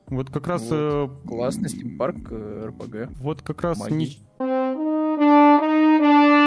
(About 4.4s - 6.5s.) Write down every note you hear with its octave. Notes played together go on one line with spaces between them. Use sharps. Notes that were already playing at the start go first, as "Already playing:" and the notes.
Already playing: C4
D#4
D4
D#4
D4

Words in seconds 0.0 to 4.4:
Вот как раз... Вот. Э, Классный стимпарк RPG. Э, вот как раз ни,